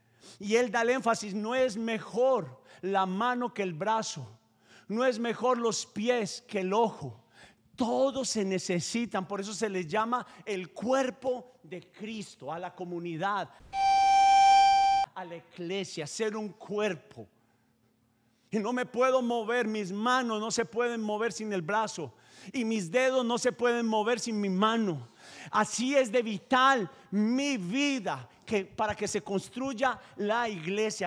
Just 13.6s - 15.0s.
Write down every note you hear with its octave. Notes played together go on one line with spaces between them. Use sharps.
G5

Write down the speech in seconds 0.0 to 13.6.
Y él da el énfasis, no es mejor la mano que el brazo, no es mejor los pies que el ojo. Todos se necesitan, por eso se les llama el cuerpo de Cristo, a la comunidad,